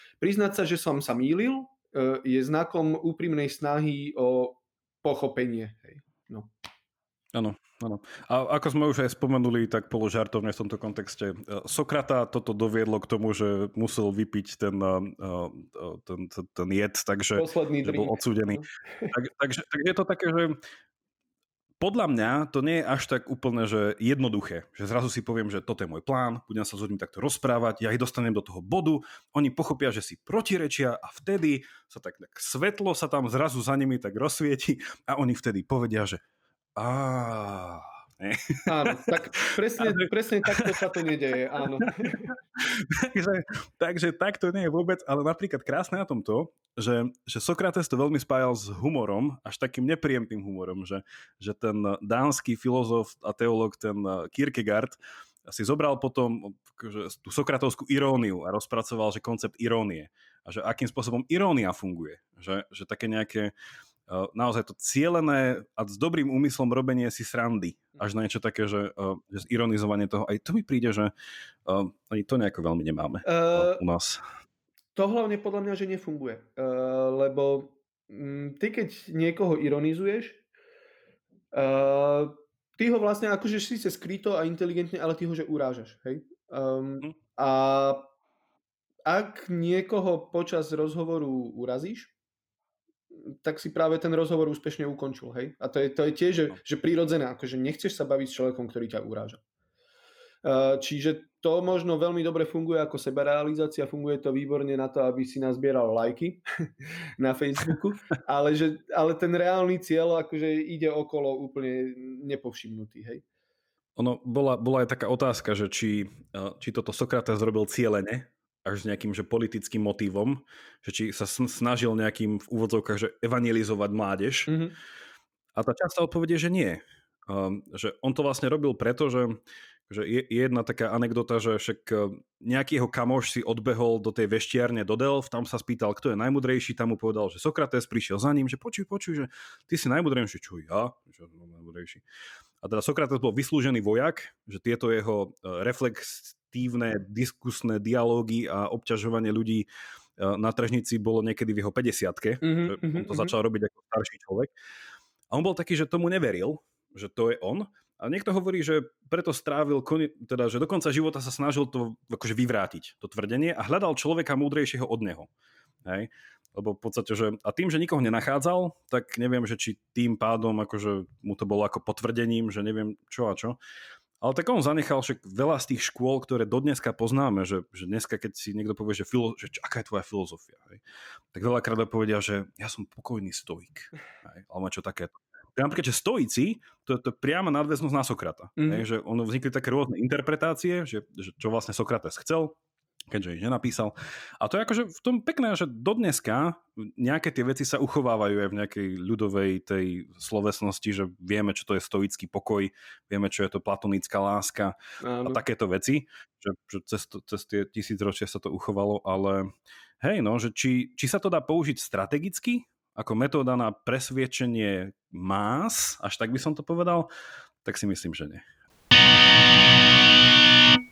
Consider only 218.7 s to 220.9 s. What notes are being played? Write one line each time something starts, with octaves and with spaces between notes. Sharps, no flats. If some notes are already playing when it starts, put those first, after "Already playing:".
B3 D#4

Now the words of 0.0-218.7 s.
priznať sa, že som sa mýlil, e, je znakom úprimnej snahy o pochopenie. No. Áno, áno. A ako sme už aj spomenuli, tak položartovne v tomto kontexte, e, Sokrata toto doviedlo k tomu, že musel vypiť ten, e, e, ten, ten, ten jed, takže že bol odsúdený. Tak, takže tak je to také, že podľa mňa to nie je až tak úplne že jednoduché, že zrazu si poviem, že toto je môj plán, budem sa s ľuďmi takto rozprávať, ja ich dostanem do toho bodu, oni pochopia, že si protirečia a vtedy sa tak, tak svetlo sa tam zrazu za nimi tak rozsvieti a oni vtedy povedia, že Á, Áno, tak presne, presne takto sa to nedeje, áno. takže, takže takto nie je vôbec, ale napríklad krásne na tomto, že, že Sokrates to veľmi spájal s humorom, až takým nepríjemným humorom, že, že ten dánsky filozof a teológ, ten Kierkegaard, si zobral potom že, tú sokratovskú iróniu a rozpracoval, že koncept irónie a že akým spôsobom irónia funguje. Že, že také nejaké uh, naozaj to cielené a s dobrým úmyslom robenie si srandy. Až na niečo také, že, že ironizovanie toho. Aj to mi príde, že ani to nejako veľmi nemáme uh, u nás. To hlavne podľa mňa, že nefunguje. Uh, lebo um, ty keď niekoho ironizuješ, uh, ty ho vlastne akože síce skryto a inteligentne, ale ty ho že urážaš. Hej? Um, hm. A ak niekoho počas rozhovoru urazíš, tak si práve ten rozhovor úspešne ukončil. Hej? A to je, to je tiež, že, no. že prirodzené, akože nechceš sa baviť s človekom, ktorý ťa uráža. Čiže to možno veľmi dobre funguje ako sebarealizácia, funguje to výborne na to, aby si nazbieral lajky na Facebooku, ale, že, ale ten reálny cieľ akože ide okolo úplne nepovšimnutý. Hej? Ono, bola, bola aj taká otázka, že či, či toto Sokrates zrobil cieľene, až s nejakým že politickým motívom, že či sa snažil nejakým v úvodzovkách že evangelizovať mládež. Mm-hmm. A tá častá odpovedie, že nie. Um, že on to vlastne robil preto, že, že je, je jedna taká anekdota, že však e, nejaký jeho kamoš si odbehol do tej veštiarne do Delf, tam sa spýtal, kto je najmudrejší, tam mu povedal, že Sokrates prišiel za ním, že počuj, počuj, že ty si najmudrejší, čo ja? Že najmudrejší. A teda Sokrates bol vyslúžený vojak, že tieto jeho e, reflexívne, diskusné dialógy a obťažovanie ľudí e, na tržnici bolo niekedy v jeho 50 mm-hmm, že on to mm-hmm. začal robiť ako starší človek. A on bol taký, že tomu neveril, že to je on. A niekto hovorí, že preto strávil, teda, že do konca života sa snažil to akože vyvrátiť, to tvrdenie a hľadal človeka múdrejšieho od neho. Hej? Lebo v podstate, že a tým, že nikoho nenachádzal, tak neviem, že či tým pádom akože mu to bolo ako potvrdením, že neviem čo a čo. Ale tak on zanechal však veľa z tých škôl, ktoré dodneska poznáme, že, že dneska, keď si niekto povie, že, filo, že čo, aká je tvoja filozofia, hej, tak veľakrát povedia, že ja som pokojný stoik, hej, alebo čo takéto napríklad, že stoici, to, to je priama nadväznosť na Sokrata. Mm. Hej, že ono vznikli také rôzne interpretácie, že, že čo vlastne Sokrates chcel, keďže ich nenapísal. A to je akože v tom pekné, že dodneska nejaké tie veci sa uchovávajú aj v nejakej ľudovej tej slovesnosti, že vieme, čo to je stoický pokoj, vieme, čo je to platonická láska Áno. a takéto veci, že, že cez, to, cez tie tisícročia sa to uchovalo, ale hej, no, že či, či sa to dá použiť strategicky, ako metóda na presviečenie más, až tak by som to povedal, tak si myslím, že nie.